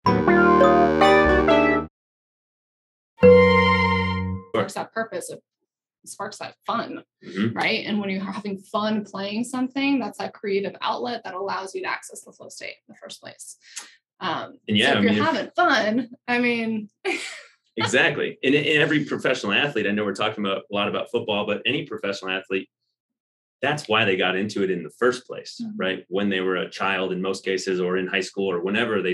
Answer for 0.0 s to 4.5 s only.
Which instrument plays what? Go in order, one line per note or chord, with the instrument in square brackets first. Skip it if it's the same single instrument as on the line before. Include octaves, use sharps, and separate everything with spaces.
[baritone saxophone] D#2 [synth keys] A2 F#3 B3 [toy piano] B5
[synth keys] G3 [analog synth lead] F4
[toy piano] C#5 D#6
[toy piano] G4 G5 [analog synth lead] D5 [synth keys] B5 D#6 A6
[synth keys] C2 F#4
[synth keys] D4 G#4 [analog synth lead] E5
[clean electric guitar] F#2 [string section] A#4 C6 [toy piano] B4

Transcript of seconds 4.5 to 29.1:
sparks that purpose. It sparks that fun. Mm-hmm. Right. And when you're having fun playing something, that's that creative outlet that allows you to access the flow state in the first place. Um, and yeah, so if I mean, you're having fun, I mean, exactly. And in every professional athlete, I know we're talking about a lot about football, but any professional athlete, that's why they got into it in the first place, mm-hmm. right? When they were a child, in most cases, or in high school, or whenever they